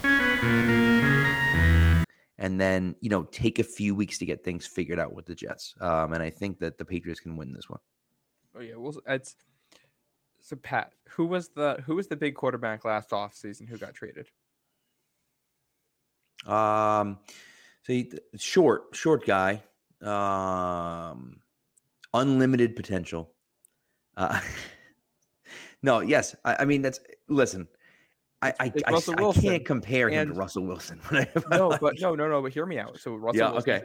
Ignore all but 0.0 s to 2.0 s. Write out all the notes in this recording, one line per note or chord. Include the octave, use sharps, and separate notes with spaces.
C#4
B3
A#2
A#3
C#3
A#5
E2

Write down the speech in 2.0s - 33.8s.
and then you know take a few weeks to get things figured out with the Jets. Um, and I think that the Patriots can win this one. Oh yeah, well, it's so Pat. Who was the who was the big quarterback last offseason who got traded? Um, so he, short, short guy, um, unlimited potential. Uh, no, yes, I, I mean that's listen. I I, I, I can't compare him to Russell Wilson. No, but no, no, no. But hear me out. So Russell Yeah, Wilson okay.